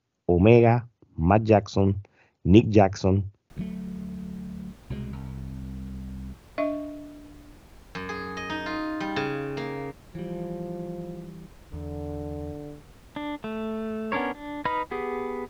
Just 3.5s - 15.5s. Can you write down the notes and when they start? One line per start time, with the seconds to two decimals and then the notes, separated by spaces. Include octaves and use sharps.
3.57 D2 F#3 A3
4.90 C2 B2 F3 G#3
5.12 C2
6.58 D4 D#5 E5 C#6
7.95 F#2
8.09 G#4
8.37 D#5
8.50 D#4
8.66 F4
9.00 G3
9.16 C#3
9.57 A#3
10.15 E3 F3 G3
11.73 E2 D3
13.16 D4
13.44 A3
14.12 B3 C#4 D4 A#4 C#5
14.35 D4
14.65 D#4 B4 D#5 B5 F6
14.91 B3 G4 G#4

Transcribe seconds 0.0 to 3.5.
Omega, Matt Jackson, Nick Jackson